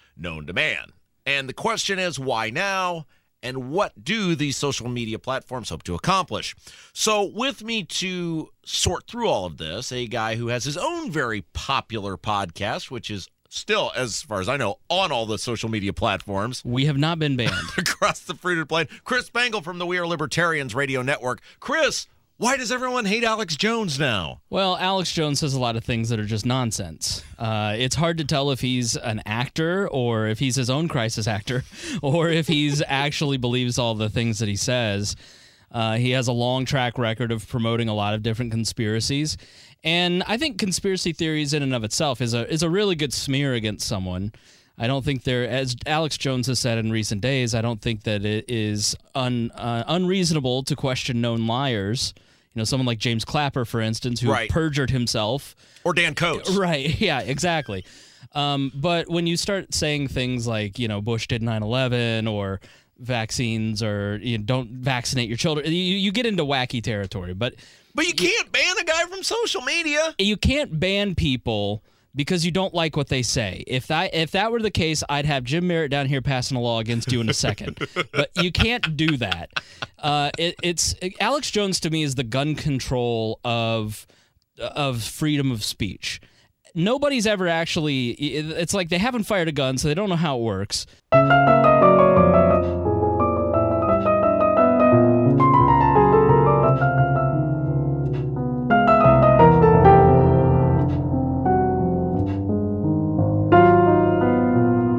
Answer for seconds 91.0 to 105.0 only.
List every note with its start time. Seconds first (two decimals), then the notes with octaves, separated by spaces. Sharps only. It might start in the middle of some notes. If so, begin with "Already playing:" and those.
91.12 C#3 E5 E6
91.30 F5 F6
91.47 A#3 E5 E6
91.64 D#5 D#6
91.81 F#3 D5 D6
91.99 C#5 C#6
92.16 F2 D5 D6
92.34 E5 E6
92.50 F3 D#5 D#6
92.85 A2 G#4 G#5
93.02 G#4 G#5
93.19 A#3 D5 D6
93.37 D5 D6
93.53 A2 E5 E6
93.71 E5 E6
93.82 D#6
93.88 G3 E5 E6
94.05 D#5 D#6
94.23 D4 E5 E6
94.40 D#5 D#6
94.57 B3 E5 E6
94.80 D#5 D#6
94.92 A#2
95.25 C#3
95.40 C6
95.54 B5
95.60 C#2
95.68 A#5
95.81 A5
95.95 F#3 G#4 G#5
96.12 A4 A5
96.29 C#2 A#4 A#5
96.46 D5 D6
96.63 C3 E5 E6
96.81 F5 F6
96.98 C#2 F5 F6
97.15 E5 E6
97.33 D#3
97.67 C#2
98.02 B2
98.36 B3
98.70 G#3 F5 F6
98.87 E5 E6
99.00 D#6
99.04 C2 E5 E6
99.22 D#5 D#6
99.39 E2 A#4 A#5
99.62 A4 A5
99.74 F1
99.85 G4 G5
100.08 C3
100.43 F1
100.76 D3
101.12 C4
101.45 G3 F#4 F#5
101.80 F2
102.14 G2
102.49 G#3
102.83 D#3
103.18 G#1
103.52 F#3 F4 F5
103.87 D#4
104.21 B3
104.55 A#2